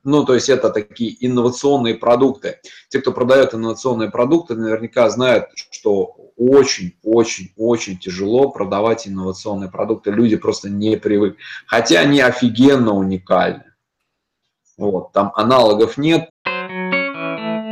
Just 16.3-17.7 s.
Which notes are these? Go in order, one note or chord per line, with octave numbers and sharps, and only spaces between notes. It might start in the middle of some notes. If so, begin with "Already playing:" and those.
F#3 C5
F#3
C#4 C#5
E3
A3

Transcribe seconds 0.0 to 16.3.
ну, то есть это такие инновационные продукты. Те, кто продает инновационные продукты, наверняка знают, что очень-очень-очень тяжело продавать инновационные продукты. Люди просто не привыкли. Хотя они офигенно уникальны. Вот, там аналогов нет,